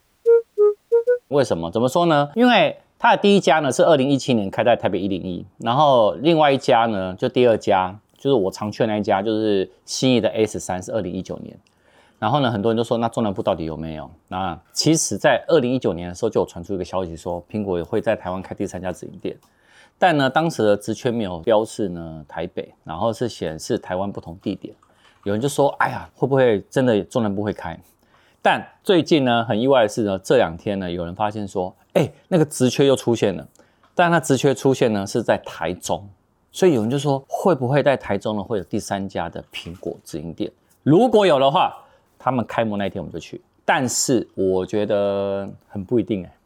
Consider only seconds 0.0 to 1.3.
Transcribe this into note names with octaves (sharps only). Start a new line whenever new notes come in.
A#4
G#4
A#4
B4